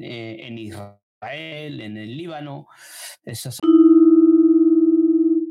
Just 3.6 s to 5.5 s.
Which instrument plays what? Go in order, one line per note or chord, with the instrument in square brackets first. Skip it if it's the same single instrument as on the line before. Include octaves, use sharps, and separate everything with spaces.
[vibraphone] D#4 E4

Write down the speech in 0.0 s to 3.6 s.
eh, en Israel Israel, en el Líbano, esas